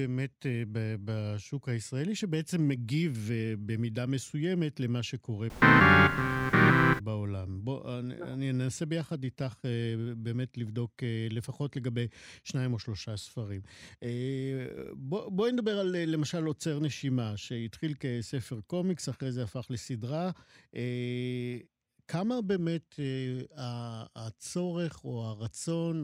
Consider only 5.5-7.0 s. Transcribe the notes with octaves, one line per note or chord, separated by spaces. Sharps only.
B2 D#3 A3 C4
F#2 D3 G3 C#4 F5
C3
A#2 D#3 F#3 G3
C3 E3